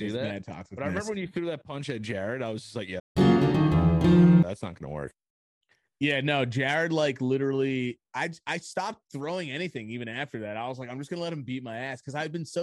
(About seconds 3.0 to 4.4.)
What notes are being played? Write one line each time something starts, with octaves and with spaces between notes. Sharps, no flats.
C#3 F#3 A#3 F4
D3 D4
D#3
E2
D#3 F3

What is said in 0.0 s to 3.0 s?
It's that. mad toxic. But I remember when you threw that punch at Jared, I was just like, yeah,